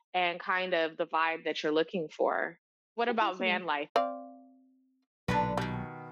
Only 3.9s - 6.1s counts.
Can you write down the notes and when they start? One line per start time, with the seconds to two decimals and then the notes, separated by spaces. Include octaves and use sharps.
3.96 C4 D5 F5
5.28 B1 A#2 D3 D4 B4
5.57 B2 D#3 G3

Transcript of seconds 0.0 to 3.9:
and kind of the vibe that you're looking for. What about van life?